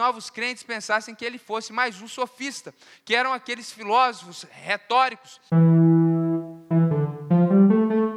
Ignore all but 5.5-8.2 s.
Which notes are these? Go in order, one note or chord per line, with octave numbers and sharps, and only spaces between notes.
E3
E3
D3
F3
G3
A3
A3